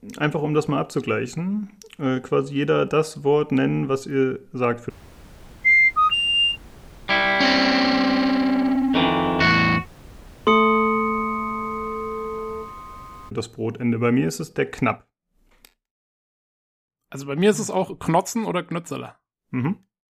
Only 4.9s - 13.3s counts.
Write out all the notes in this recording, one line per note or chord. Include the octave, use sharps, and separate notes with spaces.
C7
D#6
F7
G3 E4
C4 C#4
F2 D#3 E3
E2 A2 F#4
A3 C6 D#6 C#7